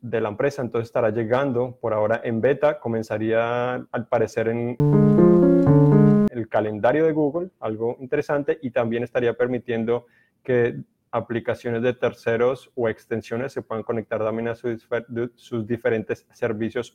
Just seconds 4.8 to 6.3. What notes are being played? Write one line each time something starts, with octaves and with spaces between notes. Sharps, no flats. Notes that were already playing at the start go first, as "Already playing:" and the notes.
Already playing: D3
G#3
F3
C#4
D3
G#3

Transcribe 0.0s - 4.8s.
de la empresa. Entonces estará llegando por ahora en beta, comenzaría al parecer en